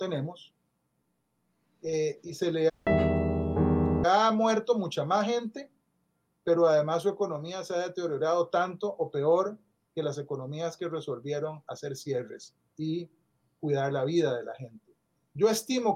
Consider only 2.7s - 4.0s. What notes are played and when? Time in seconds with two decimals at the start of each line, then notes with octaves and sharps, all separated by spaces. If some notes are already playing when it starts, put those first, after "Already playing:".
2.87 E2 D#3 G3 E5
3.56 E2 D#3 G3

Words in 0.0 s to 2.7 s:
tenemos. Eh, y se le